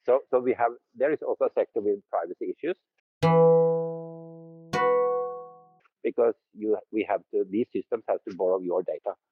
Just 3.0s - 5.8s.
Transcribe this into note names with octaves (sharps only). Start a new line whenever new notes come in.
E3
F#4 B4